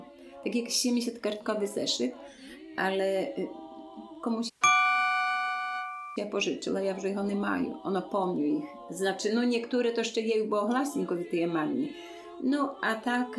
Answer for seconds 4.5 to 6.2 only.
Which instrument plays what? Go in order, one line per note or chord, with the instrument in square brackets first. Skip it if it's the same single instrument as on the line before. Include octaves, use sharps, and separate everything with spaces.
[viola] F#5 [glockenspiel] D6 D7